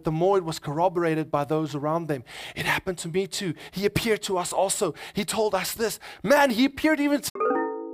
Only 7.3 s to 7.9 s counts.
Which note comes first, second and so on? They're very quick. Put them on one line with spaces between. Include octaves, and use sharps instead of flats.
G4 A4 B4 C#4 E4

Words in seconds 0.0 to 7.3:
the more it was corroborated by those around them. It happened to me too. He appeared to us also. He told us this. Man, he appeared even to